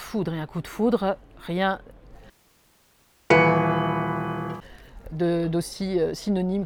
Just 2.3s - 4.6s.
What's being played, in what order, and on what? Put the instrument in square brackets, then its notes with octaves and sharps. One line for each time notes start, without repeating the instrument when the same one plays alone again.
[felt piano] D#1 E3 B4 C#7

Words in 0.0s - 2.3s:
foudre, et un coup de foudre, rien